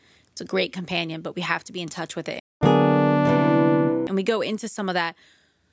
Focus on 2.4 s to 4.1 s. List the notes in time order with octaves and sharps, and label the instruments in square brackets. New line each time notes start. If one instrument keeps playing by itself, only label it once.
[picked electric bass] D3 F#3 B3 [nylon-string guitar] A#3 G#4 [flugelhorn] D4
[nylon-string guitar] C3 E3 G3